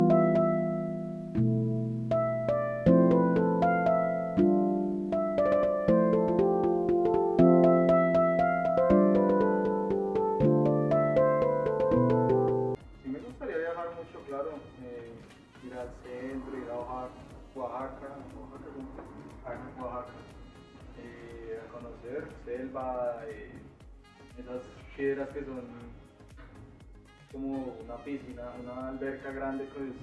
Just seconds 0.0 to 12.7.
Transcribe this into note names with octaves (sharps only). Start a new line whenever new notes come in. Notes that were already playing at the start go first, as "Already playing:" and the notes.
Already playing: E3 G3 B3 F4
E5
E5
B2 A3 E4
E5
D5
F3 A3 C4 E4 C5
B4
A4
F5
E5
G3 D4 F4
E5
D5
C5
D5
D5
F3 A3 E4 C5
A4
F4
G4
F4
F4
A4
G4
F3 C4 F4 E5
E5
E5
E5
F5
E5
C5
G3 D4 F4 D5
B4
B4
A4
A4
G4
A4
D3 A3 D4 F4 C5
D5
E5
C5
B4
A4
C5
B2 B3 E4 B4
A4
G4
G4